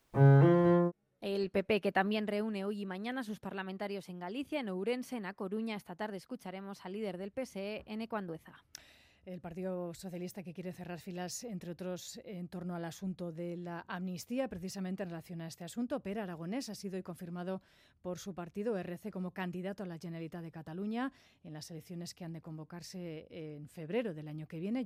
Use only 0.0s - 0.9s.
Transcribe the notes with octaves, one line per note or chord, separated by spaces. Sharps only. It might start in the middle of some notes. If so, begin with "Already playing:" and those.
C#3
F3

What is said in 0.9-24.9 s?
El PP, que también reúne hoy y mañana sus parlamentarios en Galicia, en Ourense, en A Coruña. Esta tarde escucharemos al líder del PSE, en Ecuandueza el Partido Socialista que quiere cerrar filas, entre otros, en torno al asunto de la amnistía, precisamente en relación a este asunto. Pere Aragonés ha sido hoy confirmado por su partido RC como candidato a la Generalitat de Cataluña en las elecciones que han de convocarse en febrero del año que viene.